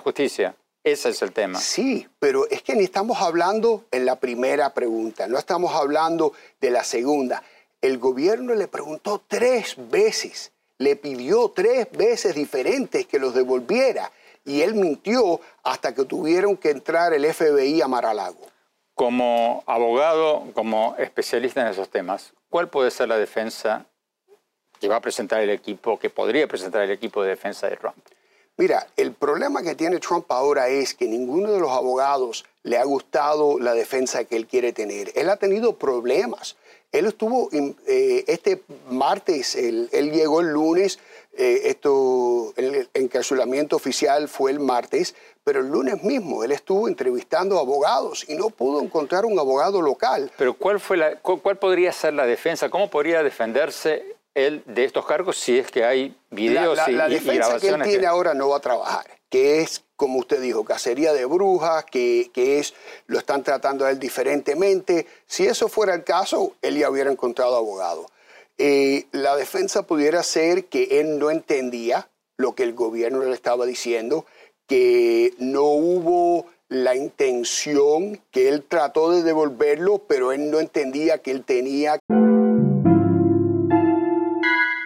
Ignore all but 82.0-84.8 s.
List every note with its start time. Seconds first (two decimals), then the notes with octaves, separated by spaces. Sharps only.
82.10 A3 F4 G4 B4 F#5
82.58 C#3 G3
82.84 G#2 C#3 F3 C#4 E4 F4
83.70 E4 F4 F5 A5
84.43 B5 F#6 G#6 B6 C7